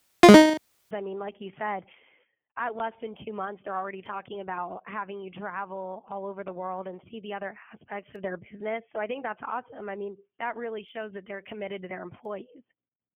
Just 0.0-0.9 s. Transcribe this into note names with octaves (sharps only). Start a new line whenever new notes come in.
F4
G#3
D#4